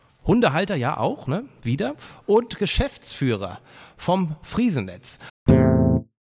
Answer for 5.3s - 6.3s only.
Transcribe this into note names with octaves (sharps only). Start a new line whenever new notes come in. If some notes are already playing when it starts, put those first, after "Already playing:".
E2 A2 C3